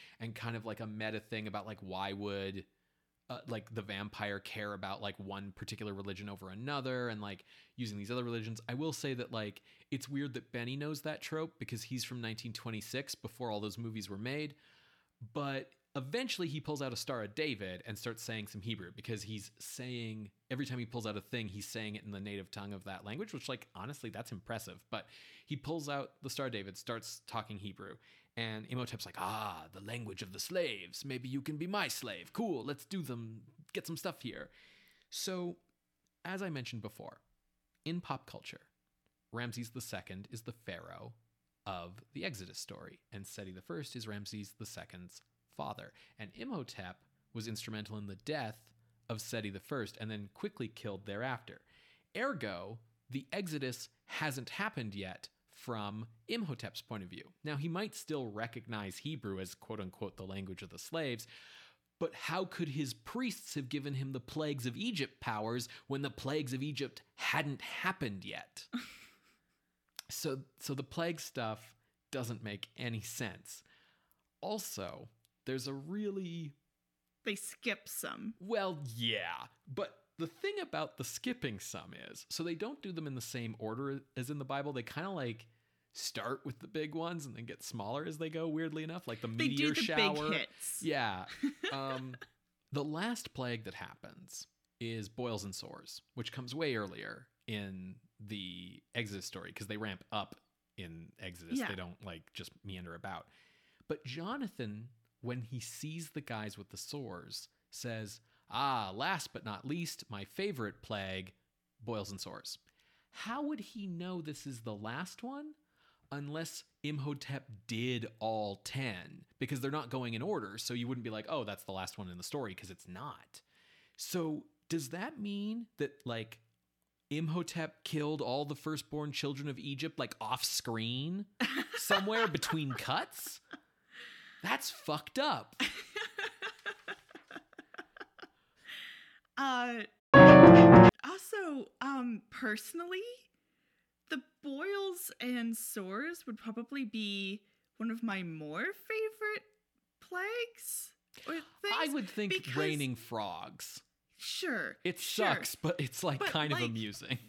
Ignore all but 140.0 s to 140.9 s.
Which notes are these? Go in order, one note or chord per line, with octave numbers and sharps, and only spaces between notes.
C3 D#3 F#3 C#5
D5
A2 F3
A#2 F#3